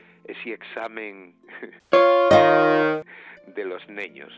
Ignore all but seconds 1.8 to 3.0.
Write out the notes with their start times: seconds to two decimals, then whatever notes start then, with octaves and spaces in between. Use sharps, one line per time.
1.93 F4 C#5
2.31 D#3 F4 D#5